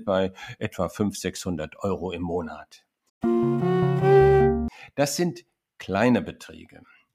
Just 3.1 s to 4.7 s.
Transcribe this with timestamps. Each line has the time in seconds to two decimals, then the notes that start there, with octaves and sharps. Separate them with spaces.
3.23 A#3 F4
3.43 C#3
3.62 F3 F#4
3.82 C#3
4.01 C#3 G4
4.20 C#2
4.40 A#3